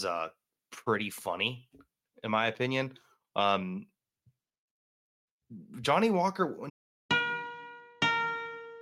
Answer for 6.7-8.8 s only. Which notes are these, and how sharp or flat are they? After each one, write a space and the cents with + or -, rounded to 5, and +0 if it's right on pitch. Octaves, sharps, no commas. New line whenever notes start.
A#4 +45
A#4 -15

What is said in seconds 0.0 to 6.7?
uh pretty funny, in my opinion. Um, Johnny Walker, when